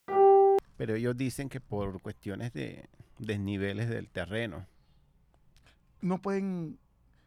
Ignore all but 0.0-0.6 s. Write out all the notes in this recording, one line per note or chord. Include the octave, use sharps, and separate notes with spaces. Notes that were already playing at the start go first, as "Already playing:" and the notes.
G4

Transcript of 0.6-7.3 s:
pero ellos dicen que por cuestiones de desniveles del terreno. No pueden